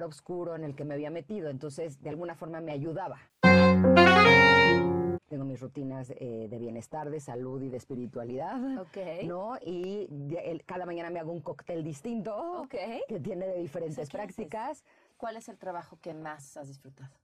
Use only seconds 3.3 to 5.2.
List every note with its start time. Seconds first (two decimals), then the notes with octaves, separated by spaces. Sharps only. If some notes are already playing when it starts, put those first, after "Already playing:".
3.44 F#2 C5
3.84 C4
3.97 F4
4.06 F#4
4.16 G#4
4.25 C#3 A#4
4.66 F3